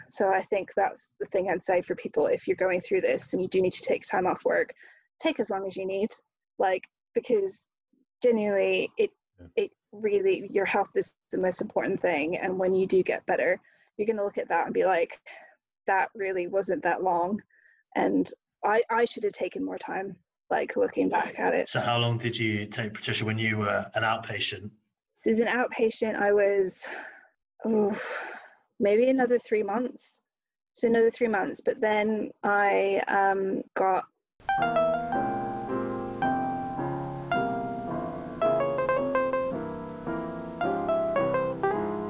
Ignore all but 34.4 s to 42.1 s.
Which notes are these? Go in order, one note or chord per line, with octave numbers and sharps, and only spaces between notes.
G5
E2 E3 A#3 F5
E5
F5
C2 A#2 G#3 C#4 G5
A#2 G#3 C4 G4
G1 F2 C3 G5
C#2 C#3 F3
E1 E2 C3 G3 A#3 F5
G1 F2 E3
C#3 E3 A#3 F4 G#4 E5
C#5
C5
C5
F1 F2 C3 C#5
C5
C5
G2 E3 A#3 E4
F2 E3 A#3 E4 A#4
G#2 F3 G#3 C#4 G4 F5
E5
C2 C3 E3 G3 C#5
C5
G4
G#2 F3 G#3 E4 G#4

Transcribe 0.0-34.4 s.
So I think that's the thing I'd say for people if you're going through this and you do need to take time off work, take as long as you need. Like, because genuinely, it it really your health is the most important thing and when you do get better you're going to look at that and be like that really wasn't that long and i i should have taken more time like looking back at it. So how long did you take patricia when you were an outpatient? So as an outpatient i was oh maybe another three months. So another three months but then i um, got